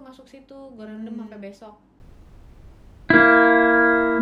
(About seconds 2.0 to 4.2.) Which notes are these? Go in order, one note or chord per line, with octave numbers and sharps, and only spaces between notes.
A#3 E4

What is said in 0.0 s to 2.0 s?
masuk situ, gue rendam Hmm. sampai besok.